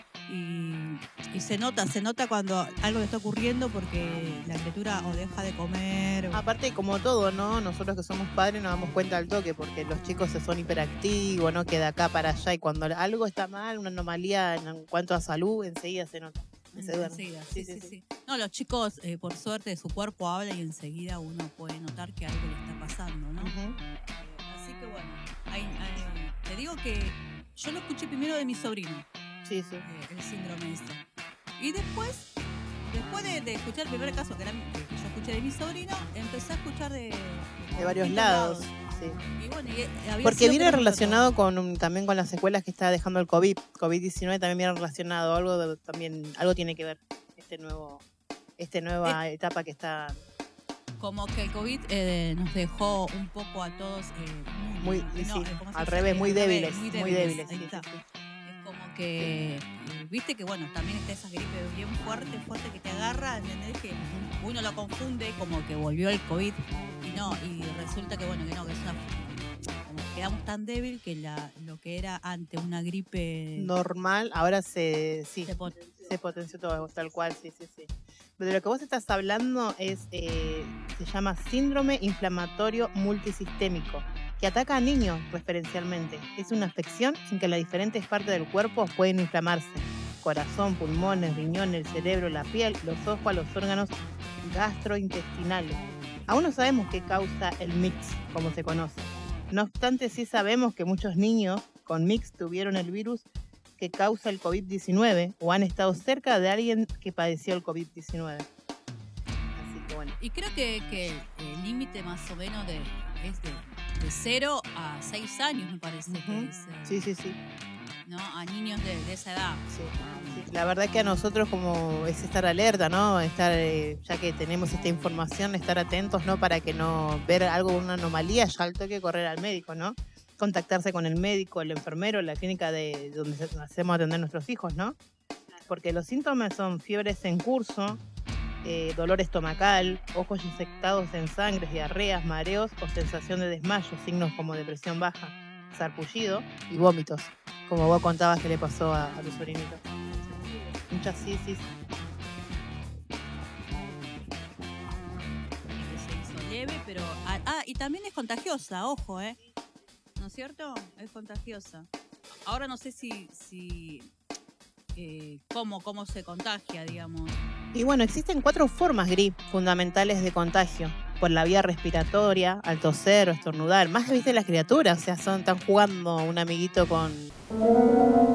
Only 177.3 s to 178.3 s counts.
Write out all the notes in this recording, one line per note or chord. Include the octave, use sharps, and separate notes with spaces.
A3
A#3 E5
F5
B3 F#5
C#4
B3 F5
C4
F5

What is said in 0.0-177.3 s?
Y, y se nota, se nota cuando algo le está ocurriendo porque la criatura o deja de comer. o- Aparte, como todo, ¿no? Nosotros que somos padres nos damos cuenta al toque, porque los chicos se son hiperactivos, ¿no? Que de acá para allá, y cuando algo está mal, una anomalía en cuanto a salud, enseguida se nota. Enseguida, sí, sí, sí. No, los chicos, eh, por suerte, su cuerpo habla y enseguida uno puede notar que algo le está pasando, ¿no? Eh, así que bueno, hay- hay- te digo que yo lo escuché primero de mi sobrino, Sí, sí. eh, el síndrome este. Y después, después de, de escuchar el primer caso que, era, que yo escuché de mi sobrino, empecé a escuchar de... De varios lados. Sí. Y bueno, y, eh, Porque viene relacionado con un- también con las secuelas que está dejando el COVID. COVID-19 también viene relacionado. Algo de- también algo tiene que ver este nuevo este nueva Eh, etapa que está Como que el COVID eh, nos dejó un poco a todos eh, muy no, y no, sí, eh, ¿cómo se al revés, muy débiles, muy débiles, sí, sí, que, viste que bueno, también está esa gripe bien fuerte, fuerte que te agarra, ¿entendés? Que uno lo confunde como que volvió el COVID y no, y resulta que bueno, que no, que es una, quedamos tan débil que la, lo que era antes una gripe Normal, ahora se, sí, se pon- se potenció todo, tal cual, sí, sí, sí. Pero de lo que vos estás hablando es, eh, se llama síndrome inflamatorio multisistémico, que ataca a niños preferencialmente. Es una afección en que las diferentes partes del cuerpo pueden inflamarse. Corazón, pulmones, riñones, el cerebro, la piel, los ojos, los órganos gastrointestinales. Aún no sabemos qué causa el mix, como se conoce. No obstante, sí sabemos que muchos niños con mix tuvieron el virus que causa el COVID-19 o han estado cerca de alguien que padeció el COVID-19. Así que bueno. Y creo que, el límite más o menos es de, de 0 a 6 años, me parece que es, eh, Sí, sí, sí, ¿no? A niños de, de esa edad. sí, sí. La verdad que a nosotros como es estar alerta, ¿no? Estar, eh, ya que tenemos esta información, estar atentos, ¿no? Para que no ver algo, una anomalía, ya al toque correr al médico, ¿no? Contactarse con el médico, el enfermero, la clínica de donde hacemos atender a nuestros hijos, ¿no? Porque los síntomas son fiebres en curso, eh, dolor estomacal, ojos inyectados en sangre, diarreas, mareos o sensación de desmayo, signos como depresión baja, sarpullido y vómitos, como vos contabas que le pasó a, tu sobrinito. Muchas hizo leve, pero. Ah, ah, y también es contagiosa, ojo, ¿eh? ¿No es cierto? Es contagiosa. Ahora no sé si eh, cómo, cómo se contagia, digamos. Y bueno, existen cuatro formas, Gris, fundamentales de contagio. Por la vía respiratoria, al toser o estornudar. Más viste las criaturas, o sea, son, están jugando un amiguito con,